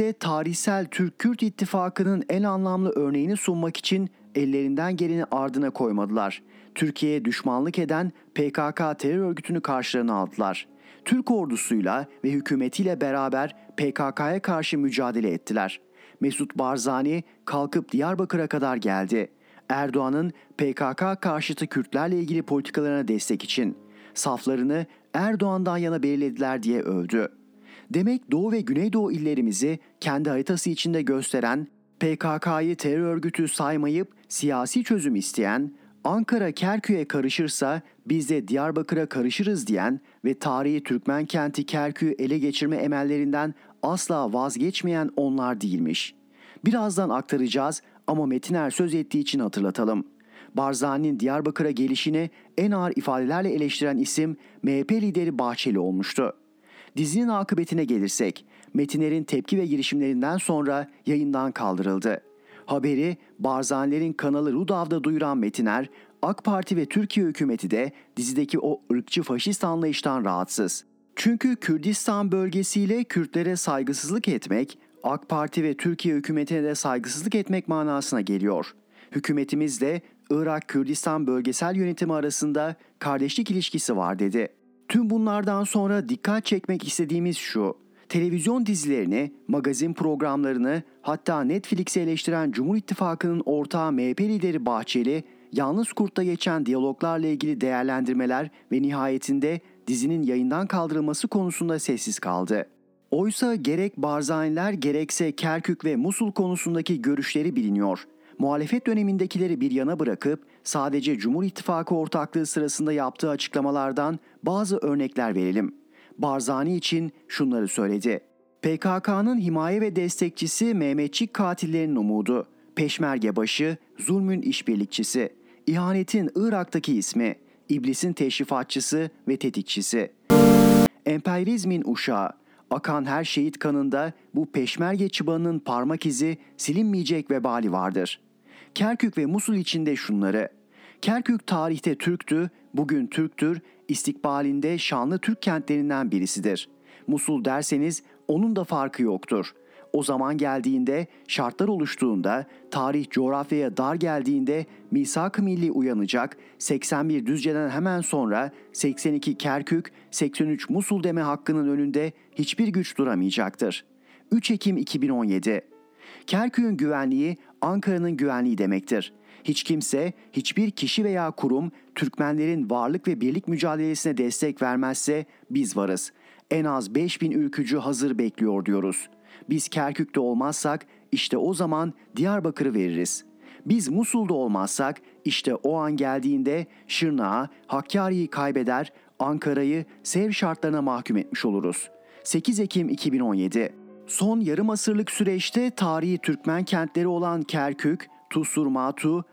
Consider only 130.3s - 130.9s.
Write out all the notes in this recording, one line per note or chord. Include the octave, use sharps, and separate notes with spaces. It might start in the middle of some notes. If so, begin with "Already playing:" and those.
Already playing: D3 G3 A#3